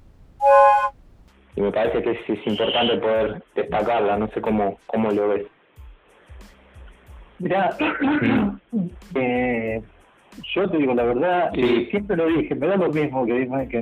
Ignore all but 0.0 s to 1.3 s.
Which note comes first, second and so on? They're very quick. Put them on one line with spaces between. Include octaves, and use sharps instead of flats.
G#5 C#5 F#6 C6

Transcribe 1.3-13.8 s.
y me parece que es, importante poder destacarla, no sé cómo, cómo lo ves. Mira, eh, yo te digo la verdad, y siempre lo dije, me da lo mismo que, que